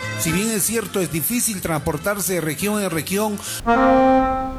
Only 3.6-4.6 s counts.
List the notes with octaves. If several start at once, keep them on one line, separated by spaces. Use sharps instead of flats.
A#3
C4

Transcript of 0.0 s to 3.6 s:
si bien es cierto, es difícil transportarse de región en región,